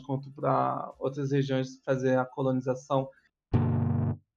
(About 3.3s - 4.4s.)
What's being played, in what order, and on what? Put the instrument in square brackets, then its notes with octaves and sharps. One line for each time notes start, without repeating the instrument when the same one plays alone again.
[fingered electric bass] G2 B2 D3 A#3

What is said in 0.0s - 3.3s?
quanto para outras regiões fazer a colonização,